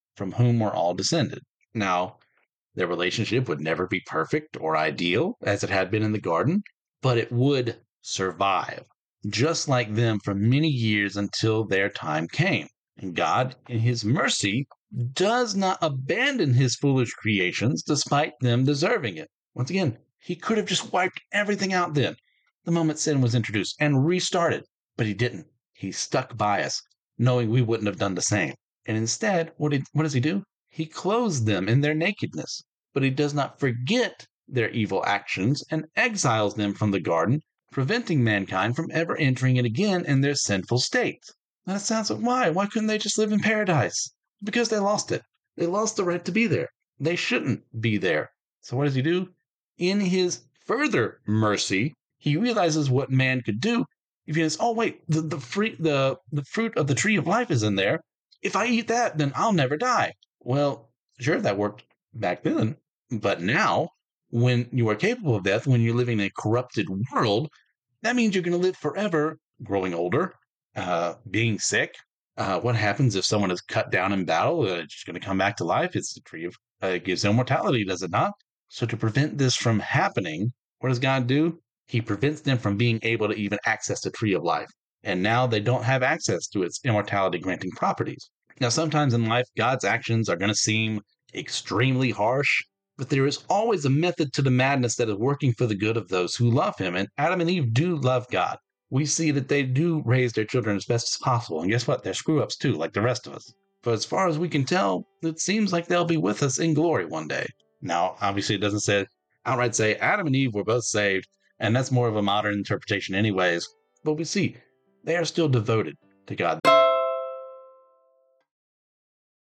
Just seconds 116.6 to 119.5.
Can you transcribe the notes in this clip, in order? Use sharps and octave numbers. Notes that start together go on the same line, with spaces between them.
C5 E5